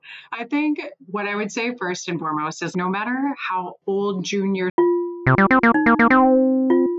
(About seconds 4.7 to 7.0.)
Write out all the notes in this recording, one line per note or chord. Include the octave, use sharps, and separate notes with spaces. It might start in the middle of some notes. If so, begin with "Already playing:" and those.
F4
C3
G3
C4
A#3
D#4
A#3
A#3
C4
F4